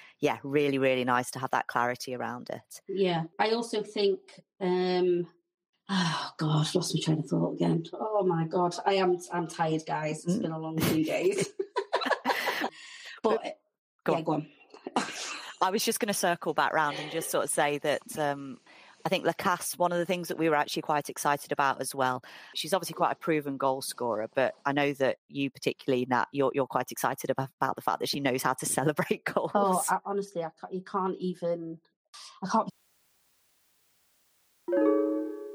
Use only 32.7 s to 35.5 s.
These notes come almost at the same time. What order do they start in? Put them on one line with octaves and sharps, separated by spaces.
F4 C#5 D#4 A4 G#4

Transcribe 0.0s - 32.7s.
yeah, really, really nice to have that clarity around it. Yeah. I also think, um, oh God, lost my train of thought again. Oh my God. I am, I'm tired, guys. It's mm. been a long few days. but, go yeah, on. go on. I was just going to circle back round and just sort of say that um, I think Lacasse, one of the things that we were actually quite excited about as well. She's obviously quite a proven goal scorer, but I know that you particularly, Nat, you're, you're quite excited about, about the fact that she knows how to celebrate goals. Oh, I, honestly, I can't, you can't even. I can't.